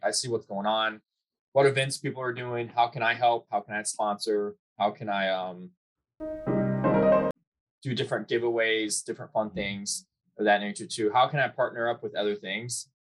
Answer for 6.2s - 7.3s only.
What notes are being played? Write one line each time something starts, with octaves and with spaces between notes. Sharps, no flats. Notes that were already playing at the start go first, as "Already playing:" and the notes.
Already playing: D#4
C3 G3 D#4
D#2 D#3 G3 C4 D#4 C5
A#4
D#5
C5